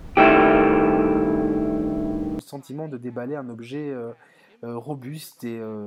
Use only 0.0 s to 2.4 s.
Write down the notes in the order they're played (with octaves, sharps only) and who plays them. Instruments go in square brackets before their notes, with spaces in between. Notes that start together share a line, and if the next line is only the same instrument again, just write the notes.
[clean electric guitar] G2 D#3 A3 E4 G4